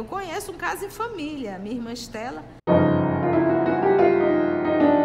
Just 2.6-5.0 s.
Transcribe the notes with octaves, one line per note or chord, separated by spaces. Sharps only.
G1 F#2 C#3 F3 D#4
F4
E4
F#4
F#4
G4
F4
D#4
D#4
D4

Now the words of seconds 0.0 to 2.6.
conheço um caso em família. Minha irmã Estela,